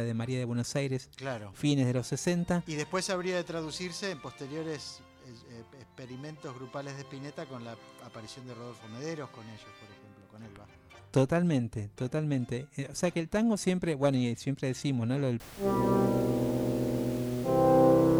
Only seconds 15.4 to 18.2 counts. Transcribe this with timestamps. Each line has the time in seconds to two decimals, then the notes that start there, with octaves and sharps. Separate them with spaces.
15.60 C2 B2 G3
17.44 C2 C3 E3 C4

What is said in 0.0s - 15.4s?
de María de Buenos Aires, Claro. fines de los 60. Y después habría de traducirse en posteriores eh, eh, experimentos grupales de Spinetta con la aparición de Rodolfo Mederos con ellos, por ejemplo, con Elba. Totalmente, totalmente. Eh, O sea que el tango siempre, bueno, y siempre decimos, ¿no? Lo del